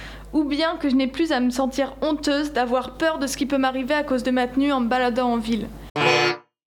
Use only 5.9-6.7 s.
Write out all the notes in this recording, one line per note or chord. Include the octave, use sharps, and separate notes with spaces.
A#2 D3 B3